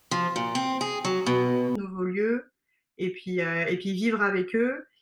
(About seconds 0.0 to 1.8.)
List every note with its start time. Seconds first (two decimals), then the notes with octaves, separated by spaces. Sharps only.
0.11 F3
0.36 A#2
0.55 C4
0.81 G#4
1.05 F#3
1.26 B2